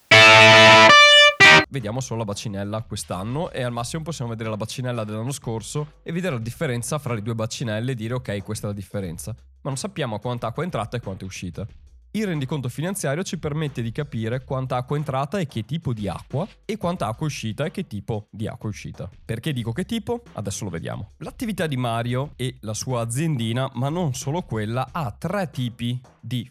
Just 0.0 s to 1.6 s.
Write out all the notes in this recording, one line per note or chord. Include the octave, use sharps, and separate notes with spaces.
E4 A4
D5
D#4 G4